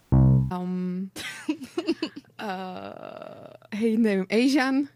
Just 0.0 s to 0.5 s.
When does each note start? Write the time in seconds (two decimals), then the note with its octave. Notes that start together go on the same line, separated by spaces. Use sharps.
0.12 C2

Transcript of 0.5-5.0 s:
Um, uh, hej, nevím, Asian.